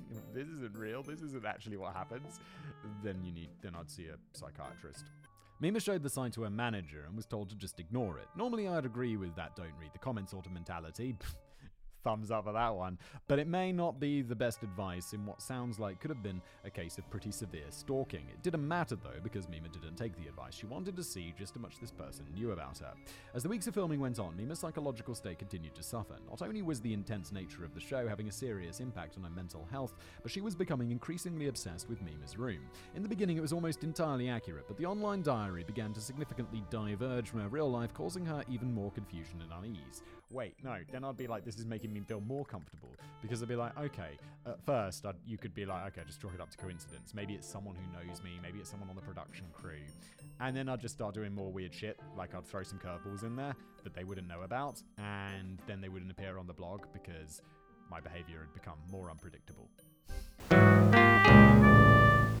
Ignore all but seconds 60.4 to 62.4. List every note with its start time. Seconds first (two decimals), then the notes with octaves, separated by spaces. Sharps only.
60.51 G#2 E3 F#3 F#4
60.93 A#3 F4 G4
61.25 C#2 A#2 G#3 G#4
61.63 A1 D5